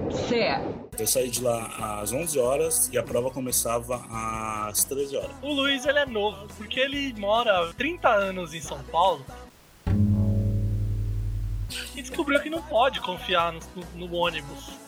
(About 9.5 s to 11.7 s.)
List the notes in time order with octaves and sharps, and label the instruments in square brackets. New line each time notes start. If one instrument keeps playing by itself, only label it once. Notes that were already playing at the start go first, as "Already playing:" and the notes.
[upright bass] F#1 G#2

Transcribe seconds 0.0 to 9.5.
Sé. Eu saí de lá às 11 horas e a prova começava às 13 horas. O Luiz ele é novo, porque ele mora há 30 anos em São Paulo